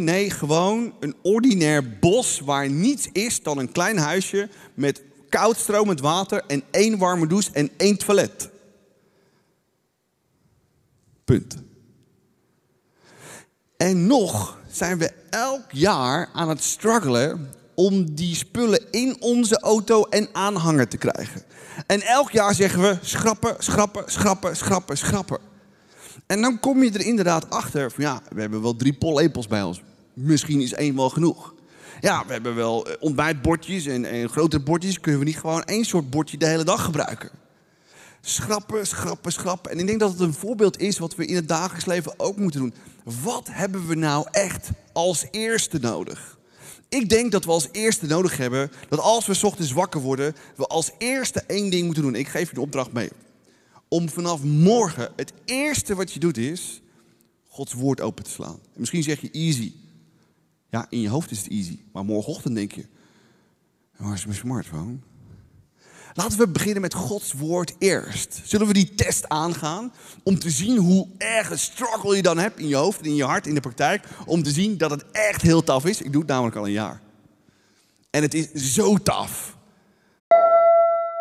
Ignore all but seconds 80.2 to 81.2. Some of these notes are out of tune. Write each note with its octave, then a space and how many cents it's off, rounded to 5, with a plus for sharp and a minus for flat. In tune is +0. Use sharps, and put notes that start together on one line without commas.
E5 +35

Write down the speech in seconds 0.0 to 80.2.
Nee, gewoon een ordinair bos waar niets is dan een klein huisje met koud stromend water en één warme douche en één toilet. Punt. En nog zijn we elk jaar aan het struggelen om die spullen in onze auto en aanhanger te krijgen. En elk jaar zeggen we schrappen, schrappen, schrappen, schrappen, schrappen. En dan kom je er inderdaad achter van ja, we hebben wel drie pollepels bij ons. Misschien is één wel genoeg. Ja, we hebben wel eh, ontbijtbordjes en, en grotere bordjes. Kunnen we niet gewoon één soort bordje de hele dag gebruiken? Schrappen, schrappen, schrappen. En ik denk dat het een voorbeeld is wat we in het dagelijks leven ook moeten doen. Wat hebben we nou echt als eerste nodig? Ik denk dat we als eerste nodig hebben dat als we ochtends wakker worden, we als eerste één ding moeten doen. Ik geef je de opdracht mee om vanaf morgen het eerste wat je doet is Gods woord open te slaan. En misschien zeg je easy. Ja, in je hoofd is het easy. Maar morgenochtend denk je, waar is mijn smartphone? Laten we beginnen met Gods woord eerst. Zullen we die test aangaan om te zien hoe erg struggle je dan hebt in je hoofd, in je hart, in de praktijk. Om te zien dat het echt heel taf is. Ik doe het namelijk al een jaar. En het is zo taf.